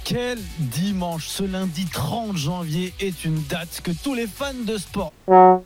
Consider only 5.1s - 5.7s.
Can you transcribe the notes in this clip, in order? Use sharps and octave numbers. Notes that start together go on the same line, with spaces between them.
F#3